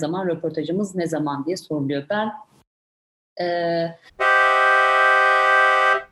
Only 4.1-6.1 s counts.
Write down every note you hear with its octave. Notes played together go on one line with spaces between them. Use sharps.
G4 C5 D#5 E5 F#5